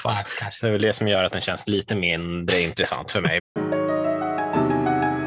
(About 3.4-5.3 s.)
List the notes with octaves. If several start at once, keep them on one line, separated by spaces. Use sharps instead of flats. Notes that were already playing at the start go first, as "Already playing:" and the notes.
G#2 D#3 F#3
C#5
D#5
E5
F#5
G#5
E2 C3 D#3 F#3 A5
G#5
F#5
G#5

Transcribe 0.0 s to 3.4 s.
fall. Ja, det är väl det som gör att den känns lite mindre intressant för mig,